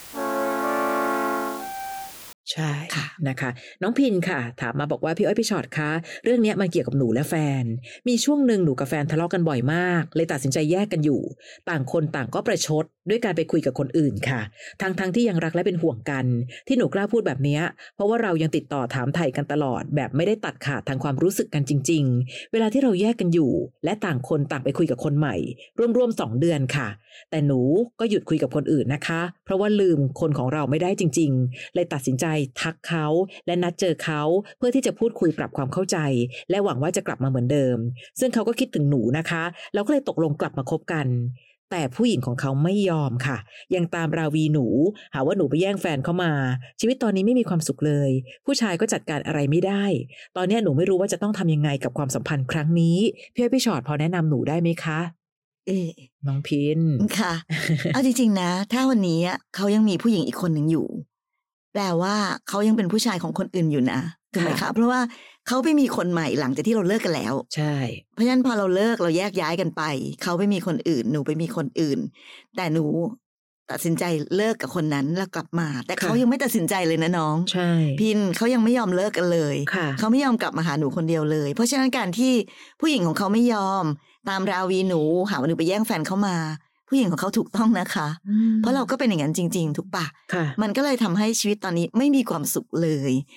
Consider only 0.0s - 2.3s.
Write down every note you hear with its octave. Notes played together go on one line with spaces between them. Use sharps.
A3 C#4 F4 C#5
D5
G5